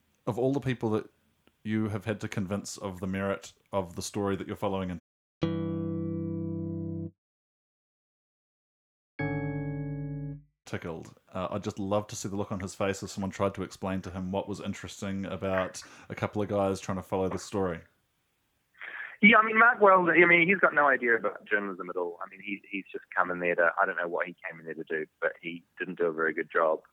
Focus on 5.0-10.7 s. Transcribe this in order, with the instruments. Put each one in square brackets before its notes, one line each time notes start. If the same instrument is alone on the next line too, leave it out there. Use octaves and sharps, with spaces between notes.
[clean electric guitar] G2 E3
[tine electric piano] G#1 D3 C#4 G#6 C#7